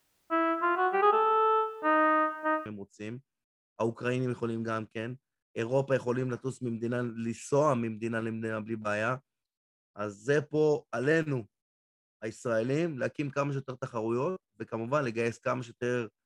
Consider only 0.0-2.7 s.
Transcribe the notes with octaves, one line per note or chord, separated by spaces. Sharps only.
E4
F4
F#4
G4
G#4
A4
D#4
D#4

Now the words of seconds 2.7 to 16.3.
הם רוצים, האוקראינים יכולים גם כן, אירופה יכולים לטוס ממדינה, לנסוע ממדינה למדינה בלי בעיה, אז זה פה עלינו, הישראלים, להקים כמה שיותר תחרויות, וכמובן לגייס כמה שיותר